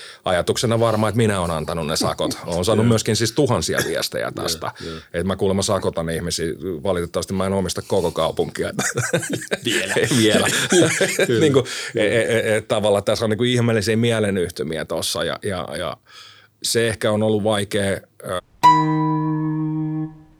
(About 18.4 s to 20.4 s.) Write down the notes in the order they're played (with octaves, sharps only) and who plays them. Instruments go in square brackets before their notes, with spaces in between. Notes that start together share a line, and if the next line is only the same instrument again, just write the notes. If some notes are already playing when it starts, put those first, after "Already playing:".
[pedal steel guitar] D#3 [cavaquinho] B5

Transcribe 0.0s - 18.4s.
ajatuksena varmaan, että minä olen antanut ne sakot. Olen saanut myöskin siis tuhansia viestejä tästä. että mä kuulemma sakotan ihmisiä. Valitettavasti mä en omista koko kaupunkia. Vielä. Vielä. niin kuin, e, e, e, tavallaan tässä on niin kuin ihmeellisiä mielenyhtymiä tuossa ja, ja, ja se ehkä on ollut vaikea